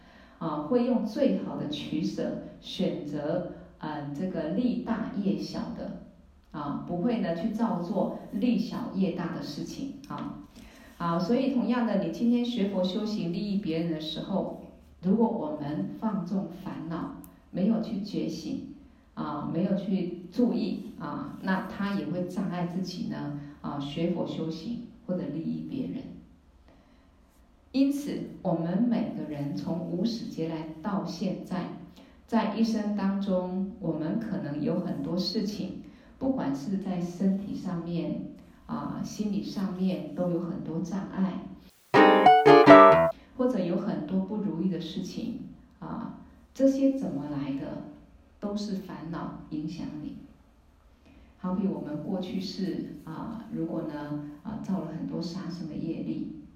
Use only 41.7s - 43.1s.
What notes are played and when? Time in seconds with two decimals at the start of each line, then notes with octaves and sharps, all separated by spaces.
41.94 G3 G#3 C4 D#4 A4
42.26 F#5
42.46 D4 F4 G#4 A4
42.66 G3 D4 G4 A#4 C#5 E5
42.92 E2